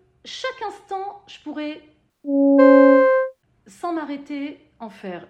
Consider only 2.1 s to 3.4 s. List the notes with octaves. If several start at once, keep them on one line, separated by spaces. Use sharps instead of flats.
C#4
C5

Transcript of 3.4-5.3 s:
sans m'arrêter, en faire.